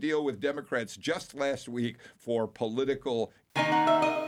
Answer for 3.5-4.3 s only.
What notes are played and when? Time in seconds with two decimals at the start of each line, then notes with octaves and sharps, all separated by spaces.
3.56 D#3 A#3 D#4 G#5
3.72 F#5
3.87 E5
4.02 D#5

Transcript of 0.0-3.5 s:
deal with Democrats just last week for political